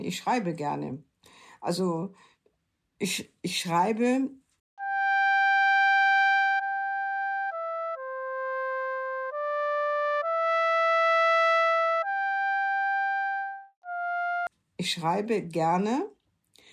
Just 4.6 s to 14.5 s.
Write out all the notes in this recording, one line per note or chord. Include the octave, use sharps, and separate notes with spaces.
G5
G5
E5
C5
D5
E5
G5
F5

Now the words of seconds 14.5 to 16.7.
ich schreibe gerne.